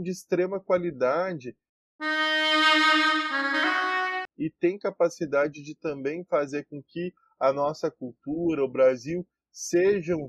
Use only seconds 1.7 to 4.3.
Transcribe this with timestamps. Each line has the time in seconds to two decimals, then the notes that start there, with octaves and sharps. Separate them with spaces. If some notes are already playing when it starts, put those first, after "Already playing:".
2.02 D#4
3.32 C#4
3.43 C#4
3.53 D#4
3.64 F#4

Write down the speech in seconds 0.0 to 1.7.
de extrema qualidade